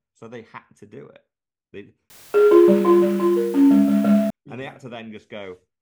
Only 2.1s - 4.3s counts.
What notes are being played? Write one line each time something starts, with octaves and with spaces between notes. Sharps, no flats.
G#4
F4
G3
F4
G3
F4
A#4
C#4
G#3
G#3
G#3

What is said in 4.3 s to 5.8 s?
and they had to then just go,